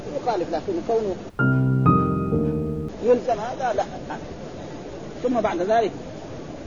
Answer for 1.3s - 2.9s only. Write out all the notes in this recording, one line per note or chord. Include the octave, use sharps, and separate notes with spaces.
C2 C3 G3 F6
F2 D#3 G3 D#6
D#2 D3 A3 D4